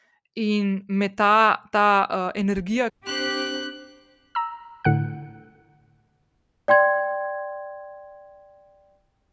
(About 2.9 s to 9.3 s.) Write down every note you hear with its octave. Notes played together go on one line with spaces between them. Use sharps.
C4 D4 G4 C5 F#6
A#5 E6
A2 D3 F#5 F#6
D5 G5 C6 G#6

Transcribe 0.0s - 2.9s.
In me ta, ta uh, energija,